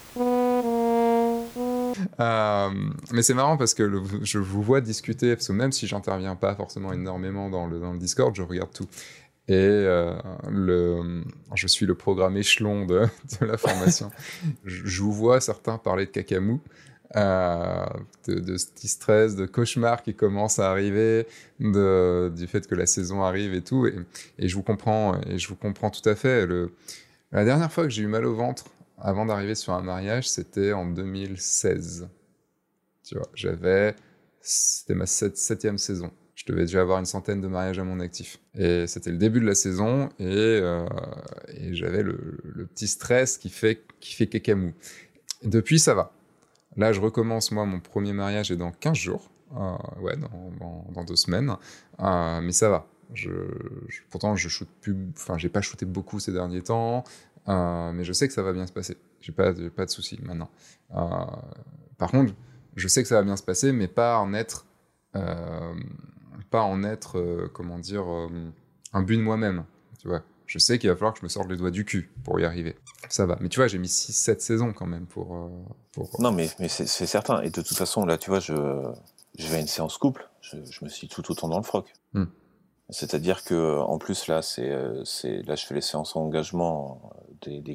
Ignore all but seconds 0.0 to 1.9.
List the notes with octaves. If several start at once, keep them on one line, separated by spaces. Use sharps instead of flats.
B3
A#3
B3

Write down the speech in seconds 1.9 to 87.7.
Euh, mais c'est marrant parce que je vous vois discuter, même si j'interviens pas forcément énormément dans le, dans le Discord, je regarde tout. Et euh, le, je suis le programme échelon de, la formation. je, vous vois certains parler de cacamou. Euh, de, de stress, de cauchemar qui commence à arriver, du fait que la saison arrive et tout. Et, je vous comprends, et je vous comprends tout à fait. La dernière fois que j'ai eu mal au ventre avant d'arriver sur un mariage, c'était en 2016. Tu vois, j'avais, c'était ma septième saison. Je devais déjà avoir une centaine de mariages à mon actif. Et c'était le début de la saison et, euh, j'avais le, petit stress qui fait, qui fait kékamou. Depuis, ça va. Là, je recommence, moi, mon premier mariage est dans 15 jours. Euh, ouais, dans, deux semaines. Euh, mais ça va. Pourtant, je shoot plus, enfin, j'ai pas shooté beaucoup ces derniers temps. Euh, mais je sais que ça va bien se passer. J'ai pas, pas de soucis maintenant. Euh, par contre, je sais que ça va bien se passer, mais pas en être, euh, pas en être, comment dire, un but de moi-même. Tu vois, je sais qu'il va falloir que je me sorte les doigts du cul pour y arriver. Ça va. Mais tu vois, j'ai mis 6-7 saisons quand même pour. pour... Non, mais, mais c'est certain. Et de toute façon, là, tu vois, je, je vais à une séance couple. Je, je me suis tout autant dans le froc. Hmm. C'est-à-dire que en plus là, c'est là je fais les séances en engagement des, des